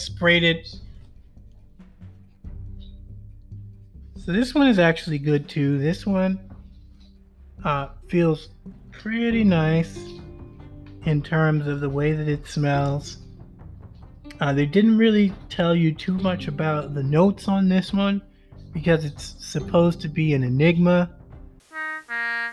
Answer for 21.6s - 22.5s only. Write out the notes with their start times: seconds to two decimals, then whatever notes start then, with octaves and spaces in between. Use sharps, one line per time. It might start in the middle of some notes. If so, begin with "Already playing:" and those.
21.73 D#4
22.10 A#3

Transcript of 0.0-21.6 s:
sprayed it. So this one is actually good too. This one uh, feels pretty nice in terms of the way that it smells. Uh, they didn't really tell you too much about the notes on this one because it's supposed to be an enigma